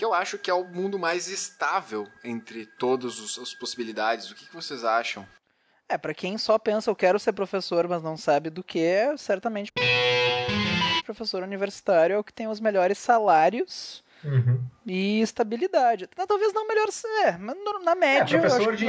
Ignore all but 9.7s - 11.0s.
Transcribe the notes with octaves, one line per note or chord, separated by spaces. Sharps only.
F#4 B4
G#3
F3
E3 B5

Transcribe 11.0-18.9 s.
professor universitário é o que tem os melhores salários Uhum. e estabilidade. Talvez não melhor ser, mas no- na É, média, eu acho professor que de professor